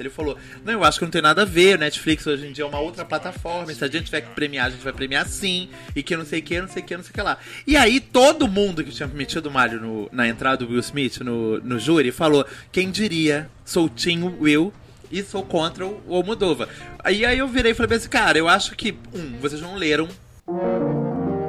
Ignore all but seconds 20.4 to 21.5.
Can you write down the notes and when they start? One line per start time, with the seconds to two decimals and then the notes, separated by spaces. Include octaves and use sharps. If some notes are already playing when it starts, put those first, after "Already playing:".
20.48 F3 F#3
20.64 A#3
20.79 D3 E3
20.95 F3 A#3
21.11 F2 D#3
21.27 G3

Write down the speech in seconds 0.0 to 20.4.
Ele falou: Não, eu acho que não tem nada a ver. O Netflix hoje em dia é uma outra plataforma. Se a gente tiver que premiar, a gente vai premiar sim. E que não sei o que, não sei o que, não sei o que lá. E aí todo mundo que tinha metido o Mario no- na entrada do Will Smith no, no júri falou: Quem diria, Team Will. E sou contra o Almodóvar. Aí, aí eu virei e falei assim, cara, eu acho que, um, vocês não leram